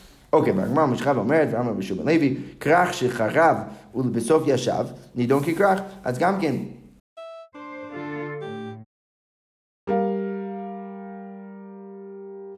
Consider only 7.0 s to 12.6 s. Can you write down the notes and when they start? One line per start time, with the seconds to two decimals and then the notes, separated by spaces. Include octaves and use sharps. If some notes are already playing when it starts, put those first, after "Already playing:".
7.17 E5
7.55 D4 C5
7.91 D3 F4 A4
8.41 A2 G4
9.87 G3 A#4 F5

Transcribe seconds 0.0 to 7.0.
אוקיי, והגמרא ממשיכה ואומרת, ואמר רבי שוב בן לוי, כרך שחרב ולבסוף ישב, נידון ככרך, אז גם כן